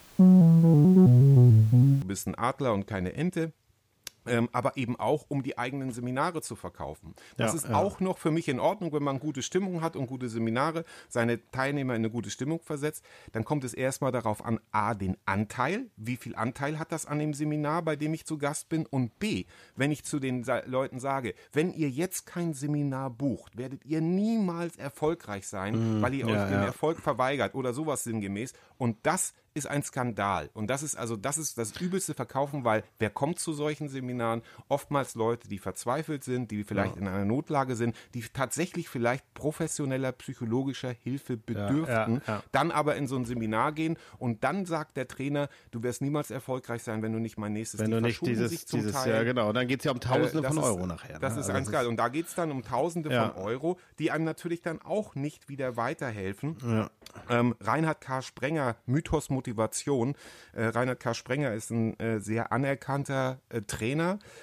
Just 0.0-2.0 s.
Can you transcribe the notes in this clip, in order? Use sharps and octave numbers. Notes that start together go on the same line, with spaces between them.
F#3
E3
E3
D3
F#3
F#3
B2
C#3
B2
A2
B2
C#3